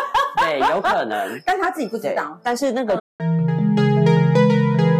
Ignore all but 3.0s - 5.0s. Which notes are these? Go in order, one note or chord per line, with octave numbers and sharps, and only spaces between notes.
E3 A#4
C#3
G#4
G#3
C#3 G#4
E3
A#4
C#3
G#3 B4
C#3 A#4
E3 G#4